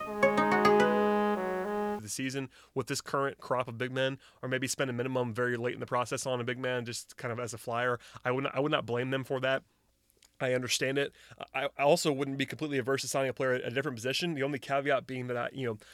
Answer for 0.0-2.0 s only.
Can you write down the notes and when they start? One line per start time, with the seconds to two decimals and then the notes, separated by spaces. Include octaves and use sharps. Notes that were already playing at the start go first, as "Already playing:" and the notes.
Already playing: D#5
0.08 G#3
0.23 C#5
0.37 D#4
0.51 F#4
0.65 G#4
0.80 B4
1.36 F#3
1.65 G#3